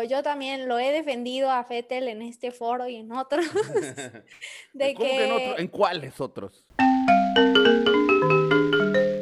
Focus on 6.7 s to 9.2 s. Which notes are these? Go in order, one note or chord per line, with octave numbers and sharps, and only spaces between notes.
C4 G5
G3 F5
C4 A#4
G#4
A#3 A#4
G#4
D4
G4
D#3
G4
D4 G#4
G#4
G3
C5